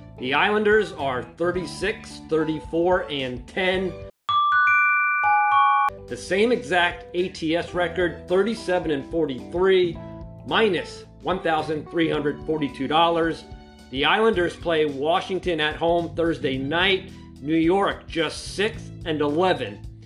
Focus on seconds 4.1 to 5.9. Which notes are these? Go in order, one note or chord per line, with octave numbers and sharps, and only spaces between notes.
D6
F#6
D7
G#5
C#6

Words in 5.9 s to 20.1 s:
the same exact ATS record, 37 and 43, minus $1,342. The Islanders play Washington at home Thursday night. New York just 6 and 11,